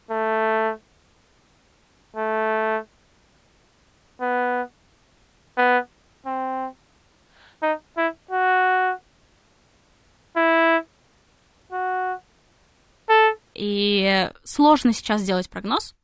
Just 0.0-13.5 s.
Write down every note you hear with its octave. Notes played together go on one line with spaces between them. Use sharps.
A3
A3
B3
B3
C4
D#4
E4
F#4
E4
F#4
A4